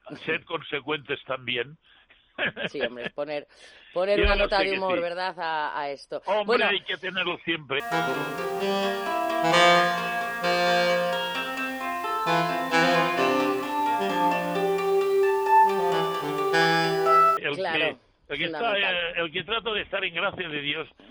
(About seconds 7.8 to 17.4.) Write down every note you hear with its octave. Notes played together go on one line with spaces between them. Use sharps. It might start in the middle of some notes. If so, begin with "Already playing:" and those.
Already playing: A#3
E3 A#4
C3
D3 A#3
F3 G4
G3 G4
A#3
E4
A#3
E3
F3 A#3
A#3
A#3
A#3
F3 A#3
A#3
A#3
A#4
C4
C4
F4
A4
E3 F4
C4
E3 C4
F3
E3 F4
C3 D4
G4
D4
A#3
G3
F3 D4
D4
G4
G4
G4
A5
A5
G3 G4
F3
E3 D5
G4
D3
G4
E3
D5
G4
E5